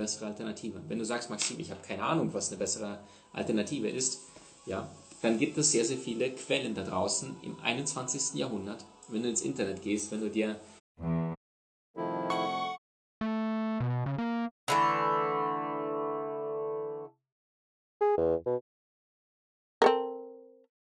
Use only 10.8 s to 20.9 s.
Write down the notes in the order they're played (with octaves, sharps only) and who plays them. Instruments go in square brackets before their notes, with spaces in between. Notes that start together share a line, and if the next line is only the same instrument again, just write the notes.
[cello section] E2
[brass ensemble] C2 F2 A3 [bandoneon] D#3 F3 E4
[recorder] F#5 [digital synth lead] C#6
[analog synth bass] A3
B2
C#3
A#3
[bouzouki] D3 E3 A3
[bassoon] G#4
E2
B2
[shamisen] C4 A4 A#4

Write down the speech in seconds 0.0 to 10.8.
bessere Alternative. Wenn du sagst, Maxim, ich habe keine Ahnung, was eine bessere Alternative ist, ja, dann gibt es sehr, sehr viele Quellen da draußen im 21. Jahrhundert. Wenn du ins Internet gehst, wenn du dir